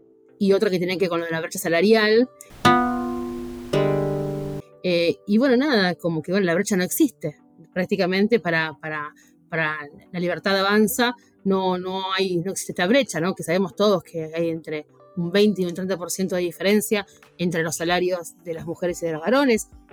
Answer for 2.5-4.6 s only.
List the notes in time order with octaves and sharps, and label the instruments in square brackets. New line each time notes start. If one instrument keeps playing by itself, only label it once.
[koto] B3 [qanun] F4
[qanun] D3 G3 G#3